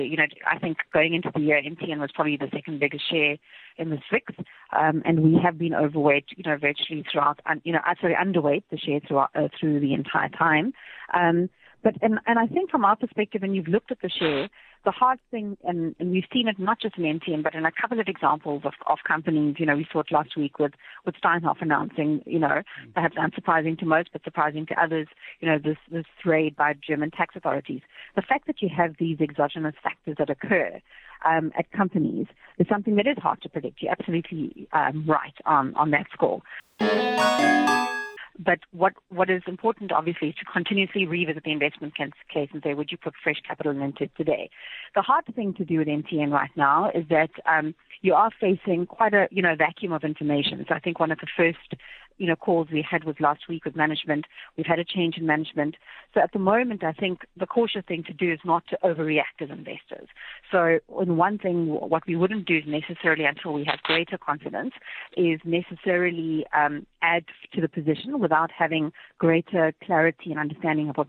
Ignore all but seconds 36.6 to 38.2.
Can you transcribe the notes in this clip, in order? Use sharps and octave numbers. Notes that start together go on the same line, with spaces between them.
G#2 A3 D#4 G#4
B3
C#5 D#5 A#5 C#6 F#6
G#2 D4 F#4 F5 D#6 G#6
G#4 A5 D6 G#6